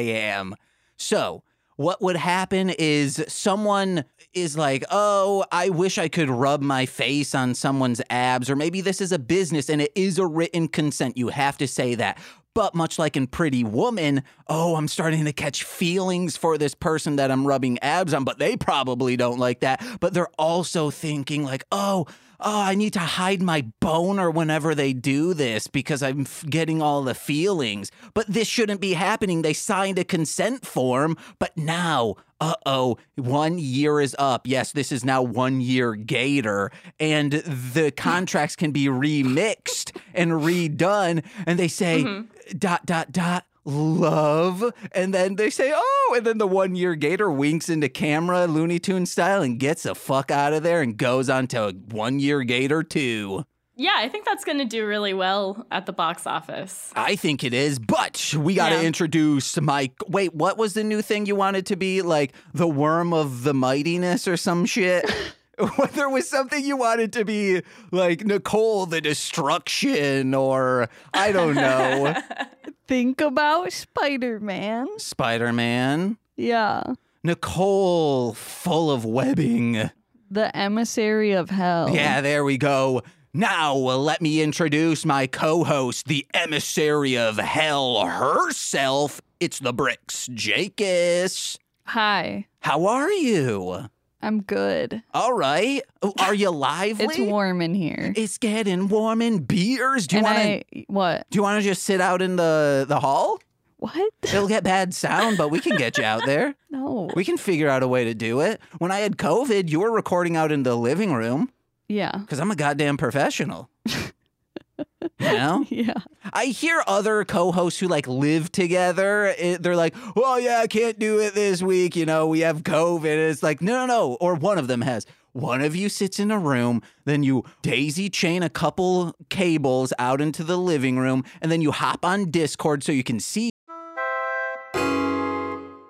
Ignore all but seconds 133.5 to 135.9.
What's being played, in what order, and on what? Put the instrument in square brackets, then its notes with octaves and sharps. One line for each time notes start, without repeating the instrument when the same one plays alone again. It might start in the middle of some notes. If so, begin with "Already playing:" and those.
[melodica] E4
C5 E5 G5
[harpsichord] F#2 E3 C#4 [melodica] G#4 C6